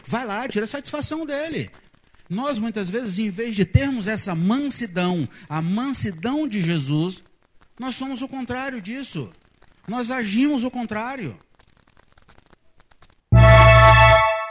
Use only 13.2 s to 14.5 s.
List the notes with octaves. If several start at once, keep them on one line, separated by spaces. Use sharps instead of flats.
B1 A#2 E5 A5 C#6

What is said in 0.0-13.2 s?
Vai lá, tira a satisfação dele. Nós muitas vezes, em vez de termos essa mansidão, a mansidão de Jesus, nós somos o contrário disso. Nós agimos o contrário.